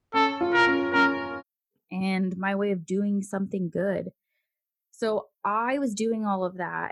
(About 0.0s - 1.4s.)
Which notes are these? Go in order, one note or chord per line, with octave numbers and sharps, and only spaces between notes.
C#4 A4
F4
A#4
C#4
C#4 A#4